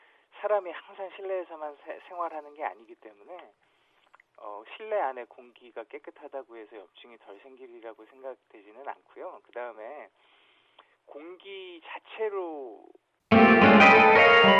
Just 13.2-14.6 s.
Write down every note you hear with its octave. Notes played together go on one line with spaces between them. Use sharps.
A3 A#3 C4 F4 G4
G#3 A3 C#4 D4 F4
A4 B4 D#5 G5
A4
A#4 C#5 D#5 F5
G3 B5